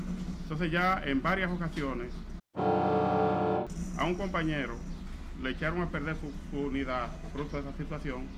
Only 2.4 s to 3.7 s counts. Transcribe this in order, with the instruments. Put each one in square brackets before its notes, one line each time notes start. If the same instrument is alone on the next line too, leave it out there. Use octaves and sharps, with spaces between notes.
[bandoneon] F2 A#2 D3 D#3 F#3 G3